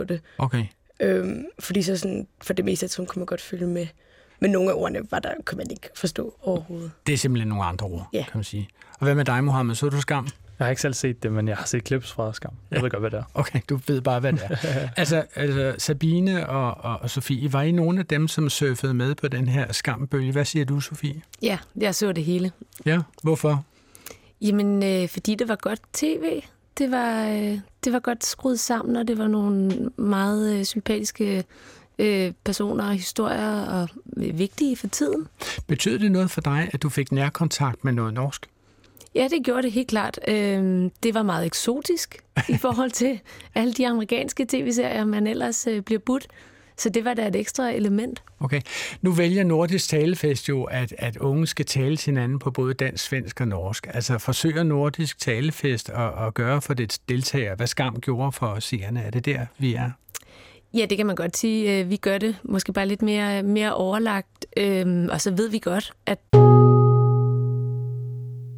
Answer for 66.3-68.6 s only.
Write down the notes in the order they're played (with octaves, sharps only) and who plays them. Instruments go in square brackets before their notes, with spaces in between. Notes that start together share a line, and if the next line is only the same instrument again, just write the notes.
[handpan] B2 G#4